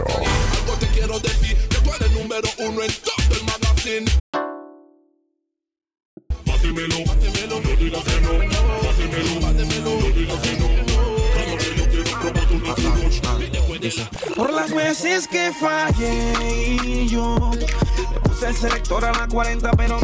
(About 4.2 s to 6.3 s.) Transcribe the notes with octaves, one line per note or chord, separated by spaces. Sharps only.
D4 E4 F#4 C5 D5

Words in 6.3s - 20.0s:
Pásemelo, pásemelo, no digas que no. Pásemelo, pásemelo, no digas que no. Por las veces que fallé y yo le puse el selector a la 40 pero